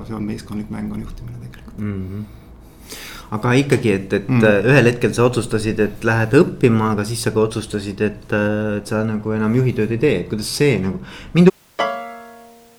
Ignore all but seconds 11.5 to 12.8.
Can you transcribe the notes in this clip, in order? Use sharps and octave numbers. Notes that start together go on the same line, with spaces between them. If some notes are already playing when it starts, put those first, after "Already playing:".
A#3 C#5 E5 F5 B5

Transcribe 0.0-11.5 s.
see on meeskondlik mäng, on juhtimine tegelikult mm. -hmm aga ikkagi, et, et mm. ühel hetkel sa otsustasid, et lähed õppima, aga siis sa ka otsustasid, et, et sa nagu enam juhitööd ei tee, et kuidas see nagu. mind